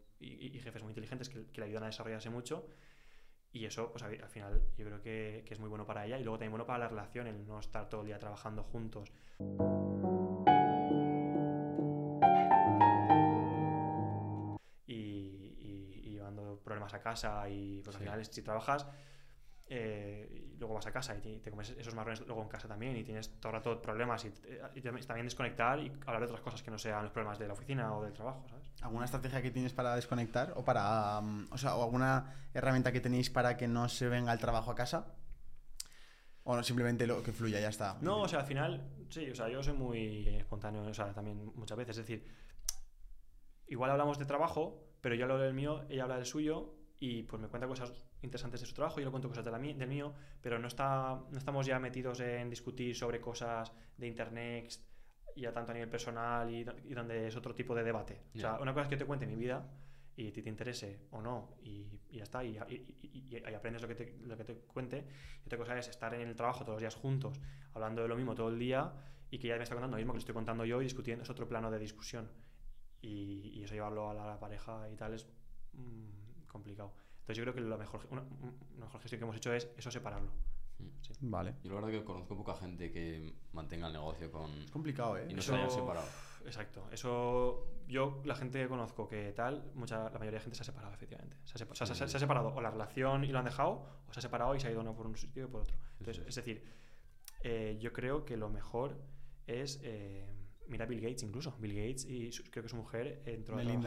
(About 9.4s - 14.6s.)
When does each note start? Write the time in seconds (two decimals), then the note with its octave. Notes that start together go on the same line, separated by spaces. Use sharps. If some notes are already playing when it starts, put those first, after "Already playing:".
Already playing: G1
9.59 G1
10.03 F#3
10.47 D3 F#5 G#5
10.90 D3
11.35 D3
11.78 D3
12.22 F#3 F5 G5
12.51 G5 A5
12.66 G#2
12.81 G#5 A#5
13.10 D#3 G5 A5
13.54 D#3
13.98 G#2